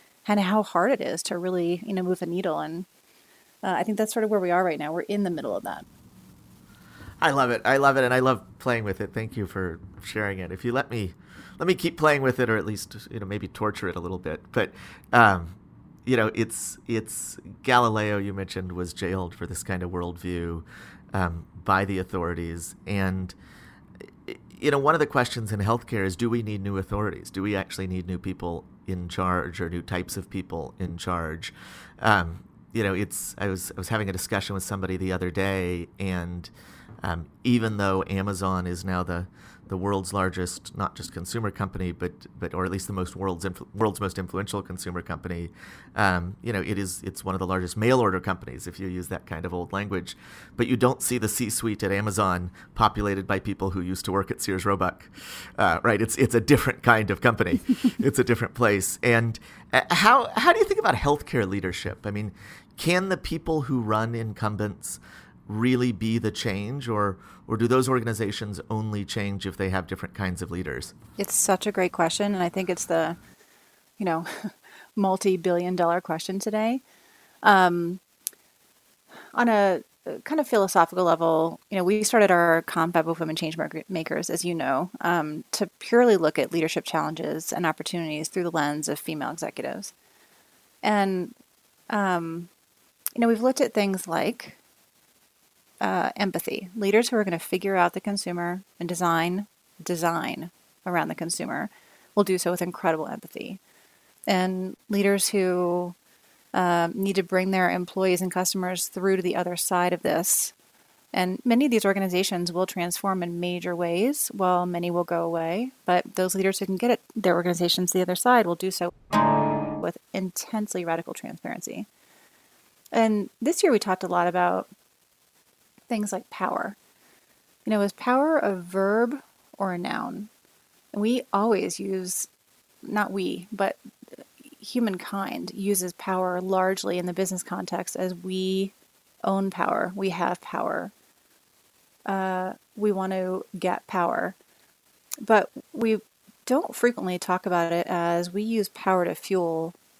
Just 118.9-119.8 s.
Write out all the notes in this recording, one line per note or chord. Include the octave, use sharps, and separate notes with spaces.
A2 D3 G#3 D#4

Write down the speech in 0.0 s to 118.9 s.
and how hard it is to really, you know, move a needle and uh, I think that's sort of where we are right now. We're in the middle of that. I love it. I love it, and I love playing with it. Thank you for sharing it. If you let me, let me keep playing with it, or at least you know maybe torture it a little bit. But um, you know, it's it's Galileo. You mentioned was jailed for this kind of worldview um, by the authorities, and you know, one of the questions in healthcare is: Do we need new authorities? Do we actually need new people in charge, or new types of people in charge? Um, you know, it's I was I was having a discussion with somebody the other day, and Um, even though Amazon is now the the world's largest, not just consumer company, but but or at least the most world's influ- world's most influential consumer company. Um, you know, it is it's one of the largest mail order companies if you use that kind of old language. But you don't see the C-suite at Amazon populated by people who used to work at Sears Roebuck, uh, right? It's it's a different kind of company. it's a different place. And uh, how how do you think about healthcare leadership? I mean, can the people who run incumbents really be the change or or do those organizations only change if they have different kinds of leaders? It's such a great question and I think it's the you know multi-billion dollar question today. Um, on a kind of philosophical level, you know, we started our confab of women change makers, as you know, um, to purely look at leadership challenges and opportunities through the lens of female executives. And, um, you know, we've looked at things like uh, empathy. Leaders who are going to figure out the consumer and design design around the consumer will do so with incredible empathy. And leaders who um, need to bring their employees and customers through to the other side of this. And many of these organizations will transform in major ways, while many will go away. But those leaders who can get it, their organizations the other side will do so